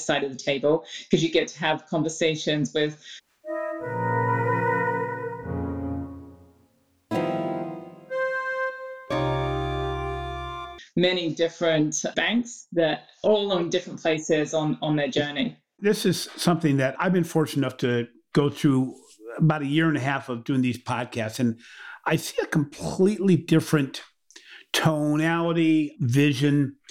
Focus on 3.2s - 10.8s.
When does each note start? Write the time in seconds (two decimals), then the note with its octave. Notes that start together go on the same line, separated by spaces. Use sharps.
3.46 E4 D#5
3.80 A#2 C#3 F3 A#4 B4
5.41 F2 A#2 C#3
7.11 D#3 F3 G3 B3 D#4 E4
8.11 C5
9.10 C2 D#4 F4 G4 C#5 D6